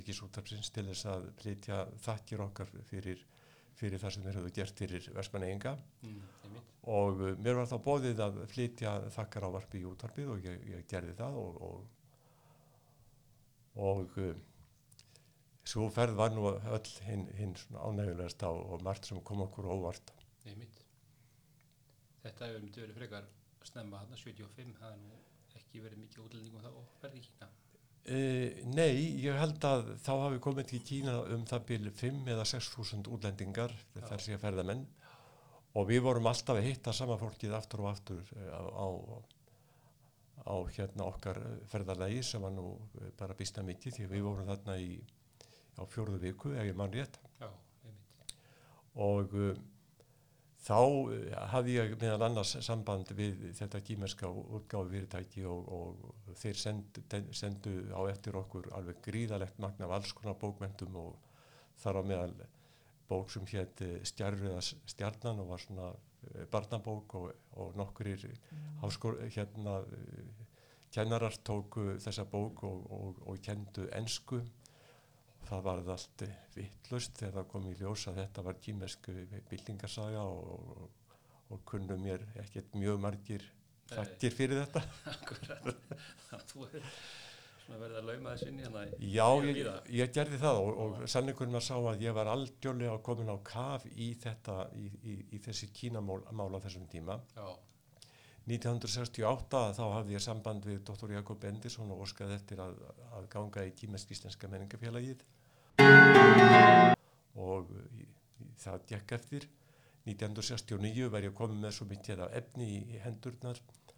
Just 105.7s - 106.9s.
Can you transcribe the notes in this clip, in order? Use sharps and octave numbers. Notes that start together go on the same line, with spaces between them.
C#3 F#3 A3 G#4
A#2 F#3 A3 G4
F#4
A#2 F3 G#3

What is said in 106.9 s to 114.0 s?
og í, í, það gekk eftir. 1969 var ég komið með svo mikið af efni í, í hendurnar